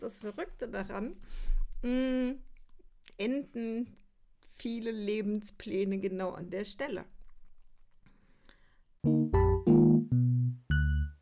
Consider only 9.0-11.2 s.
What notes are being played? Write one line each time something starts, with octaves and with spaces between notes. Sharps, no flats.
D3 A#3 D#4
A1 F2 G4 A5 B5
D#3 G#3 A#3 F4
B2
D2 F#6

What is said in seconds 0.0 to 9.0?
das Verrückte daran, mh, mm, enden viele Lebenspläne genau an der Stelle.